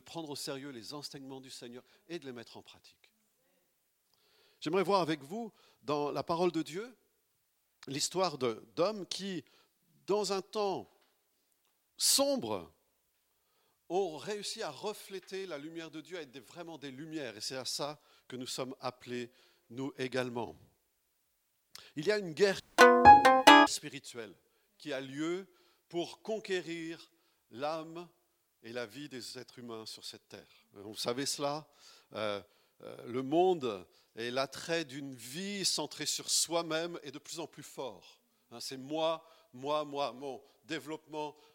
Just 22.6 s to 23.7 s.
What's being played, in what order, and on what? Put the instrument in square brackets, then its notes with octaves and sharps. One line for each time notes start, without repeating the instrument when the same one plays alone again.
[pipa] B3 F4
[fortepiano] G#5
[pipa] C4
D4 E4 G#4